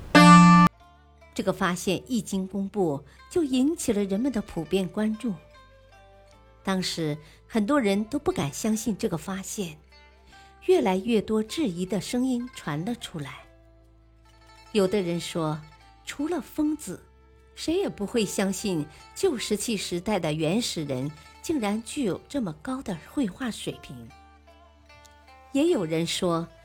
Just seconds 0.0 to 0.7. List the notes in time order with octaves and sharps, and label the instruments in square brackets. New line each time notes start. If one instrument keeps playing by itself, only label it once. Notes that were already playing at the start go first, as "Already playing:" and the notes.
[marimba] F3 [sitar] D4